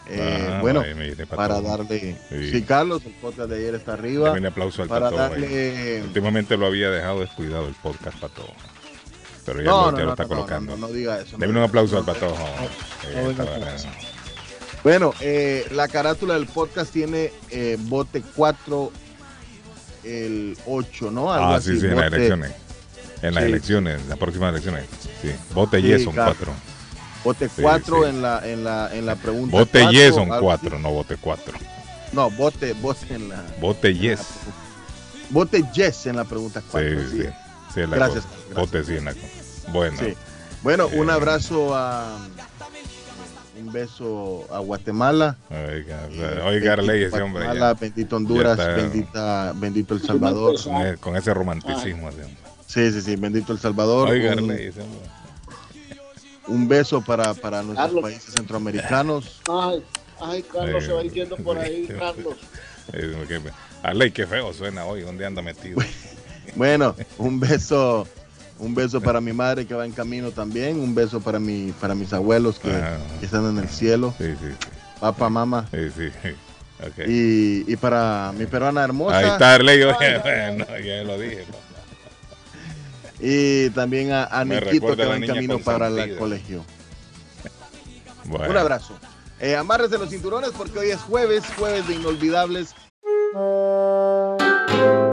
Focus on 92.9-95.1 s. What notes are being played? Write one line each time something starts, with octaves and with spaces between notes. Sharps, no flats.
G#4
G3
F#4 G4 A4
A2 G#3 C4
A3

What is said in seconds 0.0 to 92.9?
Eh, ah, bueno, para darle. Sí. Carlos, el podcast de ayer está arriba. Un aplauso al para darle... Últimamente lo había dejado descuidado el podcast para todo. Pero ya, lo, lo, está colocando. No, diga eso. Deme un aplauso al patojo. bueno, eh, la carátula del podcast tiene eh, bote 4, el 8, ¿no? Algo ah, sí, sí, en las elecciones. En las elecciones, las próximas elecciones. Sí, bote y son 4. Bote 4 en, la, en, la, en la pregunta. Bote yes son 4, no bote 4. No, bote, bote en la. Bote yes. bote yes en la pregunta 4. Sí, sí. sí. la gracias, gracias. Bote sí en la Bueno. Sí. Bueno, un eh, abrazo a. Un beso a Guatemala. Oiga, oiga ley ese hombre. Guatemala, bendito Honduras, bendita, bendito El Salvador. Con, ese romanticismo. Sí, sí, sí, bendito El Salvador. Oiga, ley ese hombre un beso para, para nuestros países centroamericanos. Ay, ay, Carlos se va yendo por ahí, Carlos. Arley, qué feo suena hoy, ¿dónde anda metido? bueno, un beso, un beso para mi madre que va en camino también, un beso para mi, para mis abuelos que, ah. están en el cielo. Sí, sí, sí. Papá, mamá. Sí, sí. Okay. Y, y, para mi peruana hermosa. Ahí está Arley, bueno, ya lo dije. Y también a, a Niquito que va en camino para el colegio. Un abrazo. Eh, amarres de los cinturones porque hoy es jueves, jueves de inolvidables